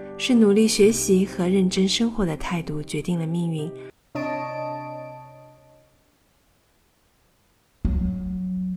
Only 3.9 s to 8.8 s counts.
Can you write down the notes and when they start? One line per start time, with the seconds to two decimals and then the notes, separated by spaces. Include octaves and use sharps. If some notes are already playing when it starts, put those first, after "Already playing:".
4.15 C3 D4 C#5 D#5 A5 D7
7.85 F#3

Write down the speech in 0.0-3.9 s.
是努力学习和认真生活的态度决定了命运，